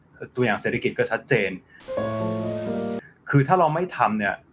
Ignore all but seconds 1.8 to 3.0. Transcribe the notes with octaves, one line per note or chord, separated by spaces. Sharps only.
C5
A2 C#5
F3 A3
A#2 D#5
G3 A#3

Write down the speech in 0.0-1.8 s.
ตัวอย่างเศรษฐกิจก็ชัดเจน